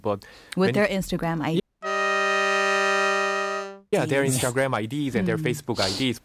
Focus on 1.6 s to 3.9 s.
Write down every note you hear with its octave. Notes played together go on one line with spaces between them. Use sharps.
G3 D#5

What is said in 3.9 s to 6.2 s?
yeah, their Instagram IDs and their Facebook IDs.